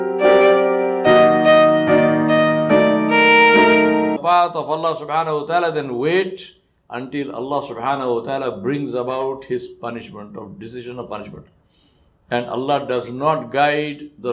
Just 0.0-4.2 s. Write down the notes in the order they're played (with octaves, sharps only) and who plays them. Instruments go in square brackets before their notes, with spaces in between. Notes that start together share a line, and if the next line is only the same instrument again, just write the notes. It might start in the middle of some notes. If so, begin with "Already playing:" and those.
Already playing: [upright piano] F#3 C4 G4 A#4
[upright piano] F#3 C4 G4 A#4 [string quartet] D5
[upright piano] D#3 F#3 A#3 D#4 F#4 [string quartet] D#5
[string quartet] D#5
[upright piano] D#3 F#3 A#3 D#4 F#4 [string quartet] D5
[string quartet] D#5
[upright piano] F#3 A3 D#4 [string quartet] D5
[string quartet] A#4
[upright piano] F#3 A3 D#4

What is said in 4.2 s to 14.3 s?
path of Allah subhanahu wa ta'ala, then wait until Allah subhanahu wa ta'ala brings about His punishment or decision of punishment. And Allah does not guide the